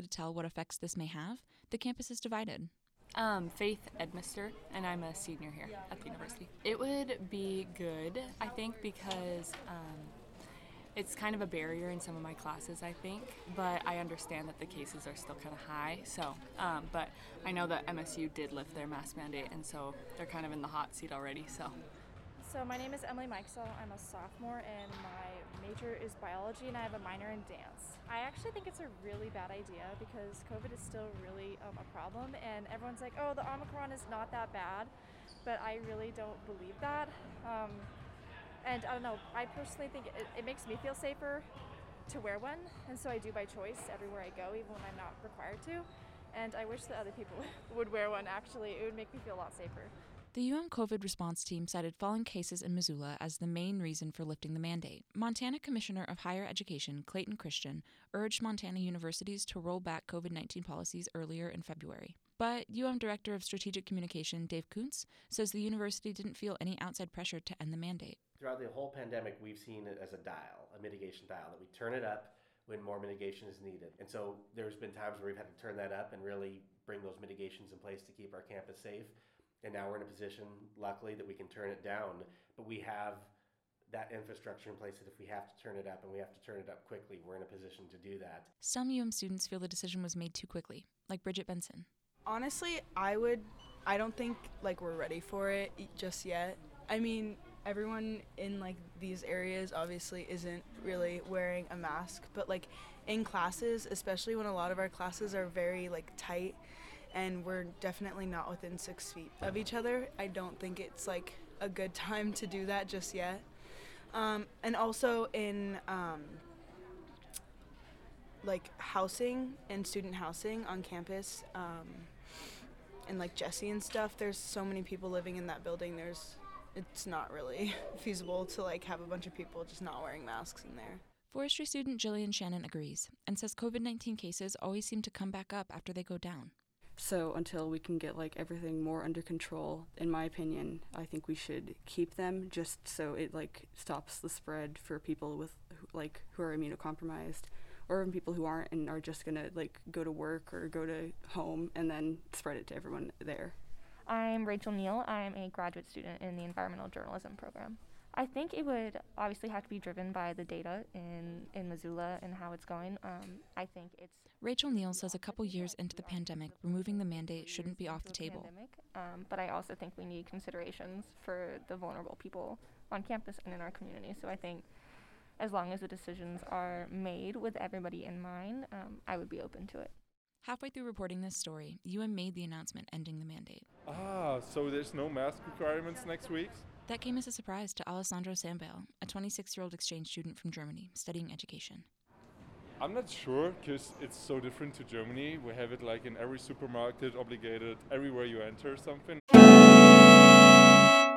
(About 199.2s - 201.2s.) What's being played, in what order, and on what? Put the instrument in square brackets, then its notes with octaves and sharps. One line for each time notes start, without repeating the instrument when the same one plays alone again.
[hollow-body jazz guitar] C#2 G2 A3 [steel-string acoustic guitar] B3 [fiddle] C#4 E5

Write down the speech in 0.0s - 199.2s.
to tell what effects this may have, the campus is divided. Um, Faith Edmister, and I'm a senior here at the university. It would be good, I think, because um, it's kind of a barrier in some of my classes, I think, but I understand that the cases are still kind of high. So, um, but I know that MSU did lift their mask mandate, and so they're kind of in the hot seat already. So. So my name is Emily Mikesell. I'm a sophomore and my major is biology and I have a minor in dance. I actually think it's a really bad idea because COVID is still really um, a problem and everyone's like, oh, the Omicron is not that bad, but I really don't believe that. Um, and I don't know, I personally think it, it makes me feel safer to wear one, and so I do by choice everywhere I go, even when I'm not required to. And I wish that other people would wear one actually, it would make me feel a lot safer. The UM COVID response team cited falling cases in Missoula as the main reason for lifting the mandate. Montana Commissioner of Higher Education Clayton Christian urged Montana universities to roll back COVID 19 policies earlier in February. But UM Director of Strategic Communication Dave Kuntz says the university didn't feel any outside pressure to end the mandate throughout the whole pandemic, we've seen it as a dial, a mitigation dial, that we turn it up when more mitigation is needed. And so there's been times where we've had to turn that up and really bring those mitigations in place to keep our campus safe. And now we're in a position, luckily, that we can turn it down. But we have that infrastructure in place that if we have to turn it up and we have to turn it up quickly, we're in a position to do that. Some UM students feel the decision was made too quickly, like Bridget Benson. Honestly, I would, I don't think like we're ready for it just yet. I mean, everyone in like these areas obviously isn't really wearing a mask but like in classes especially when a lot of our classes are very like tight and we're definitely not within six feet of each other i don't think it's like a good time to do that just yet um, and also in um, like housing and student housing on campus um, and like Jesse and stuff there's so many people living in that building there's it's not really feasible to like have a bunch of people just not wearing masks in there. Forestry student Jillian Shannon agrees and says COVID 19 cases always seem to come back up after they go down. So until we can get like everything more under control, in my opinion, I think we should keep them just so it like stops the spread for people with like who are immunocompromised or even people who aren't and are just going to like go to work or go to home and then spread it to everyone there. I'm Rachel Neal. I'm a graduate student in the environmental journalism program. I think it would obviously have to be driven by the data in, in Missoula and how it's going. Um, I think it's. Rachel Neal says a couple years into the pandemic, removing the mandate shouldn't be off the table. Pandemic, um, but I also think we need considerations for the vulnerable people on campus and in our community. So I think as long as the decisions are made with everybody in mind, um, I would be open to it. Halfway through reporting this story, UM made the announcement ending the mandate. Ah, so there's no mask requirements next week? That came as a surprise to Alessandro Sambale, a 26 year old exchange student from Germany studying education. I'm not sure because it's so different to Germany. We have it like in every supermarket, obligated everywhere you enter something,